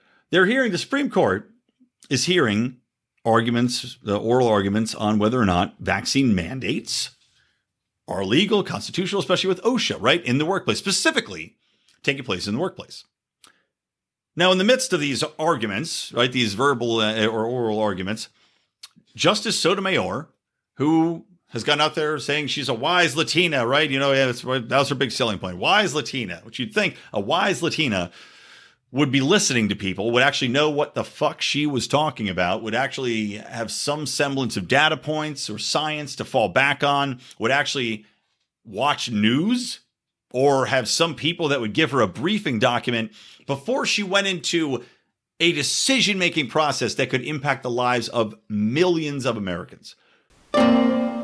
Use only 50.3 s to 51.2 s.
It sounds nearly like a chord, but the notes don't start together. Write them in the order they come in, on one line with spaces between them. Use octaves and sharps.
D5 C4 A#3